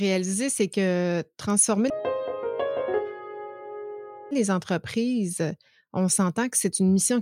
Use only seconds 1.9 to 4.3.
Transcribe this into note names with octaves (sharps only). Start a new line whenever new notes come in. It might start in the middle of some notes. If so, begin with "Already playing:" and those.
Already playing: G#4 D#5
C5
C5
A#4
C#5
C5
F#4
G#4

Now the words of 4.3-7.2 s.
les entreprises, on s'entend que c'est une mission